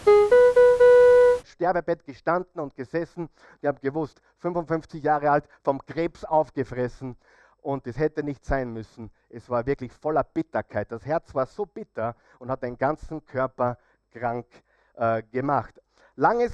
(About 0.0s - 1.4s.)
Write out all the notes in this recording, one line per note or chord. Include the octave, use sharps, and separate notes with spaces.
G#4
B4
B4
B4